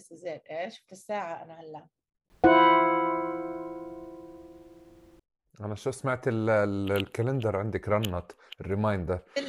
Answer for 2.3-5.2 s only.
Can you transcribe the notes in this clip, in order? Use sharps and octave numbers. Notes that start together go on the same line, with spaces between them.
E4 F4 C5 F#5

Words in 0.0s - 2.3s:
this is it شفت الساعة أنا هلا.